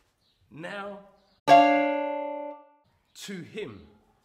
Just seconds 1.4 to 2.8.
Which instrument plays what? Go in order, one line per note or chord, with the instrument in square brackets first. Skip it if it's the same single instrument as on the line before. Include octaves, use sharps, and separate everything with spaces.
[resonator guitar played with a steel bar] D4 C#5 F5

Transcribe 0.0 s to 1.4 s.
Now